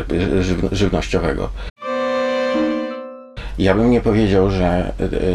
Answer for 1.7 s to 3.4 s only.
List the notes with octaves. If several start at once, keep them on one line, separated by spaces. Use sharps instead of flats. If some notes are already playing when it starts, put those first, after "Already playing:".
B3 C5 D5 D6
A#3 D#4
E6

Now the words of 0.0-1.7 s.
Żywnościowego.